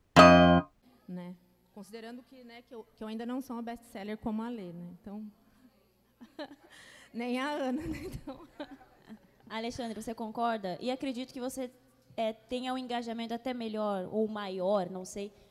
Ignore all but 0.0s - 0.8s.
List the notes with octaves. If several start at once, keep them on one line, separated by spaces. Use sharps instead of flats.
F2 D#5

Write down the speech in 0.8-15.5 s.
Né? Considerando que, né, que, eu, que eu ainda não sou uma best-seller como a Lê. Né? Então, nem a Ana. Né? Então... Alexandre, você concorda? E acredito que você é, tenha um engajamento até melhor ou maior, não sei,